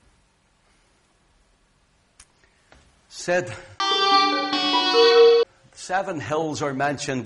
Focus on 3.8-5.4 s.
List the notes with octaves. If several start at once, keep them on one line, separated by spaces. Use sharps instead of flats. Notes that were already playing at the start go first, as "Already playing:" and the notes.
Already playing: E4 G4
G#4
D4
C#5
D4 F#4
F4
A#4
A#4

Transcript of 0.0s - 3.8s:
Said